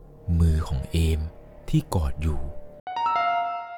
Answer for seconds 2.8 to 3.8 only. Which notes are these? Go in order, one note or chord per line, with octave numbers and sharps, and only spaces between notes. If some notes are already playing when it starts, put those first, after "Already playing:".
F#5
A#5
E6
F5